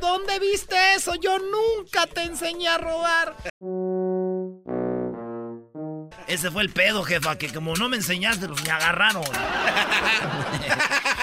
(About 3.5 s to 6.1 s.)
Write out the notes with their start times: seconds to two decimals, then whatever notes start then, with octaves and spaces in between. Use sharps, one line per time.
3.62 F#3
4.66 B1
5.13 A#2
5.74 D#3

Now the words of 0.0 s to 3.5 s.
¿Dónde viste eso? Yo nunca te enseñé a robar.